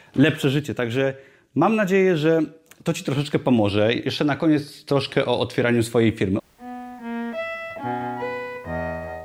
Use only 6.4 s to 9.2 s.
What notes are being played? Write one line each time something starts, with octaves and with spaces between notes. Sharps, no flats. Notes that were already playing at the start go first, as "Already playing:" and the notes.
B3
A#3
E5
B2 C#4
B4
E2 D#5